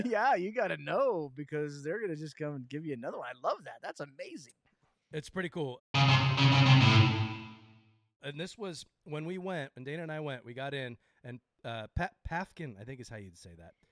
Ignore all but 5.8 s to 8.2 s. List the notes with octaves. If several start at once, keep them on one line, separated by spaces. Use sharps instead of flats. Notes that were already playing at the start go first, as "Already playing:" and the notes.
C#3
C3
C#3
C#3
C3
A2